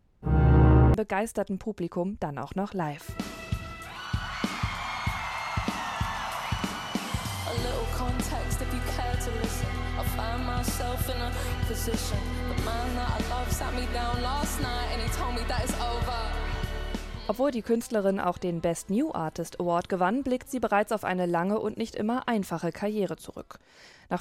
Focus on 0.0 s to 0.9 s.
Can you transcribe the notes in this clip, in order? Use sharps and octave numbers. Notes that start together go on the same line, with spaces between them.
C#2 B2 D#3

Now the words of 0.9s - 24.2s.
begeisterten Publikum dann auch noch live. Position. The man that I love sat me down last night and he told me that it's over. Obwohl die Künstlerin auch den Best New Artist Award gewann, blickt sie bereits auf eine lange und nicht immer einfache Karriere zurück. Nach